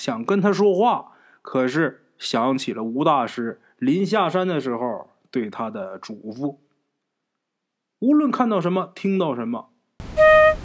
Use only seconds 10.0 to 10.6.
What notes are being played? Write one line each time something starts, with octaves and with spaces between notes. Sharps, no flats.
D#5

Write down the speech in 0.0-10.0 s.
想跟他说话，可是想起了吴大师临下山的时候对他的嘱咐：无论看到什么，听到什么。